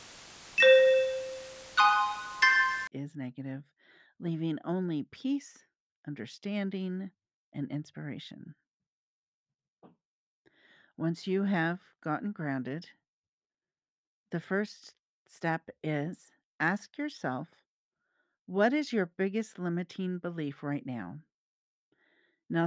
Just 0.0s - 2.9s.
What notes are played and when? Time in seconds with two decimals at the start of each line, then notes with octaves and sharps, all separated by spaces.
0.58 C5 A#6 E7
1.77 G#5 C6 D#6 F#6
2.42 C6 G6 A6 C7